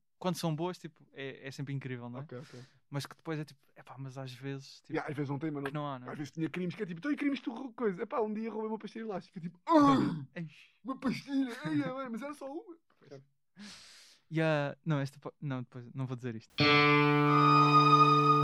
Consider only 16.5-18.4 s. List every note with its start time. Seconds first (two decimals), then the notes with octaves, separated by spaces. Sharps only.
16.60 D3
17.31 D#6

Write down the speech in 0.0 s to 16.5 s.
quando são boas, tipo, é, é sempre incrível, não é? Ok, ok. Mas que depois é tipo, epá, mas às vezes, tipo, Yeah, às vezes não tem, mas não. não há, não é? Às vezes tinha crimes que é tipo, então e crimes tu coisa? Epá, um dia roubei uma pastilha elástica, tipo, ah, uma pastilha, é, mas era só uma. E há- Não, esta, não, depois, não vou dizer isto.